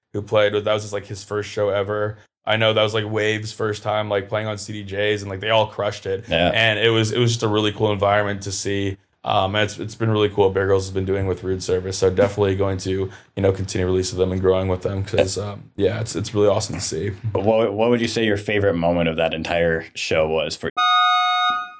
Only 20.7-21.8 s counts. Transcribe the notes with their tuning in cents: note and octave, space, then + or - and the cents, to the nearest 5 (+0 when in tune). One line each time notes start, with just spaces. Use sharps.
F#5 -30 D#6 +0